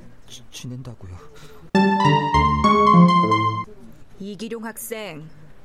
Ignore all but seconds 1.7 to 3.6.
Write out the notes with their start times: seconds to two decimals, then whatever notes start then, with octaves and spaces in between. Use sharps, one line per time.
1.75 G3 A5
2.00 B5
2.05 D3 A#5
2.34 D2 C6
2.64 G#3 C#6
2.87 C6
2.94 F3
3.08 C6
3.23 A2
3.31 C6